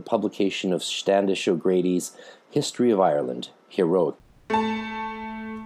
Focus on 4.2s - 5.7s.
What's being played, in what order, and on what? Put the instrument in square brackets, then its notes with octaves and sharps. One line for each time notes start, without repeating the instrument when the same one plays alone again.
[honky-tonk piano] A3 A5